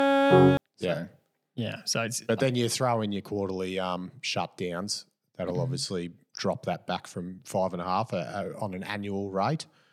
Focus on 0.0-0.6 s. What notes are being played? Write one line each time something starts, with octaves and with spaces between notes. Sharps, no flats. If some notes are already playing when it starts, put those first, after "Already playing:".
Already playing: C#4
F#2 C#3 F#3